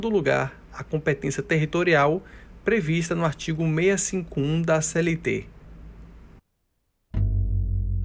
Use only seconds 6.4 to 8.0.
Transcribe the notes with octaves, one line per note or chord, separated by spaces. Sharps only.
G1 F#2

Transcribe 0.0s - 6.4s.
do lugar, a competência territorial prevista no artigo 651 da CLT.